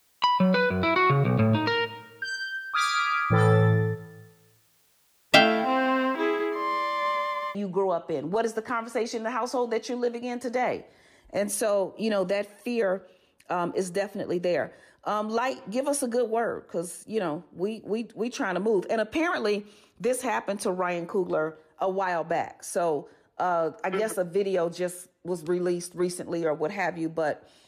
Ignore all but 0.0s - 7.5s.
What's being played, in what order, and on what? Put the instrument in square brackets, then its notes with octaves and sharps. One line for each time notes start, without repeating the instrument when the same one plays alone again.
[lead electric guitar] B5
F#3
B4
F#2
E4
F#4
C#3
B1
A2
D#4
A#4
[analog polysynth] G6
D6 D#6 F6 G#6 B6 D7
A2 E3 A4 A6
[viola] A3 E4 [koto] E5 F5 G5
[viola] C4 C5
E4 G#4
D5 C6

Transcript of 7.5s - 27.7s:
you grew up in? What is the conversation in the household that you're living in today? And so you know that fear um, is definitely there. Um, Lyte give us a good word because you know we we we trying to move. And apparently this happened to ryan coogler a while back. So uh, i guess a video just was released recently or what have you but